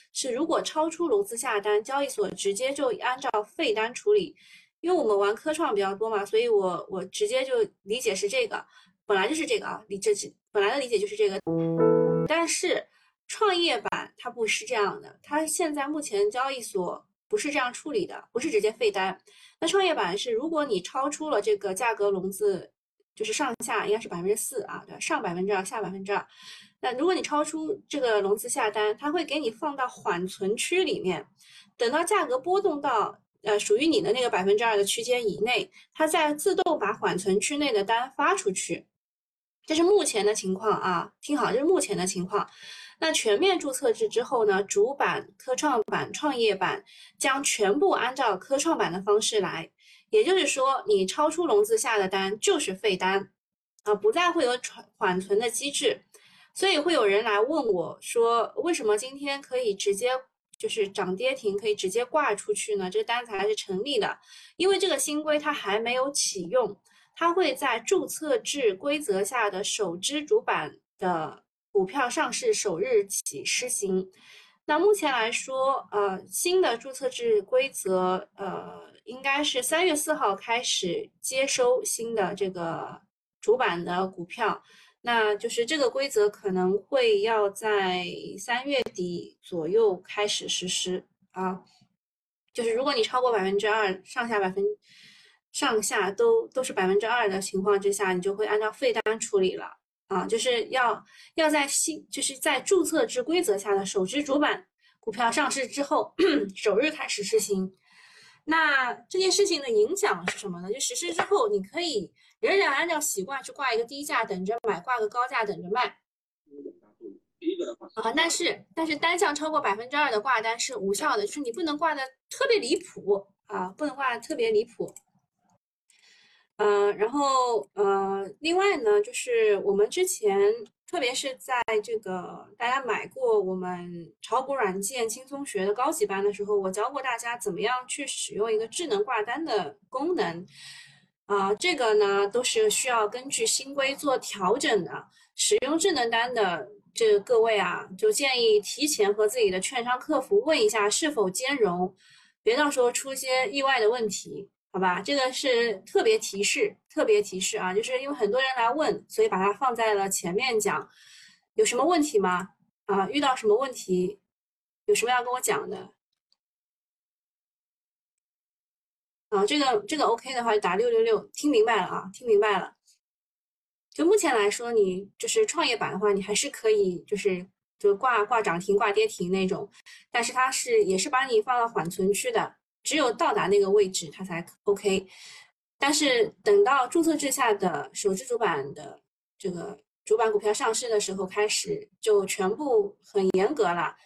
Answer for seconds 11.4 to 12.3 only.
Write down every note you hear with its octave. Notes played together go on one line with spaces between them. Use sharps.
E3
B3 E4 A4
E3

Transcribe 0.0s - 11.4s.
是如果超出笼子下单，交易所直接就按照废单处理。因为我们玩科创比较多嘛，所以我我直接就理解是这个，本来就是这个啊，理这是本来的理解就是这个。